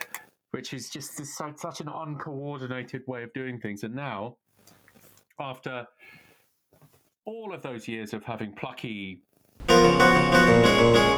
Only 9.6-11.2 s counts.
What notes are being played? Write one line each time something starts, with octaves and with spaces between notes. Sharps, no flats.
F3 B3 F4 A#4
C#3
F3 B3 F#4
C#3
F3 B3 F#4
A#2
G#3 C#4 G#4
A#2
G#3 C#4 G#4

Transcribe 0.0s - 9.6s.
which is just such an uncoordinated way of doing things. And now, after all of those years of having plucky